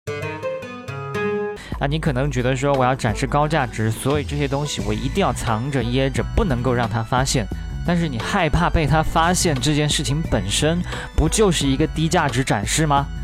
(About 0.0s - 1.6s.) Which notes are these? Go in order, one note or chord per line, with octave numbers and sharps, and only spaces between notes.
D3
D#3
C5
B3
C#3
G#3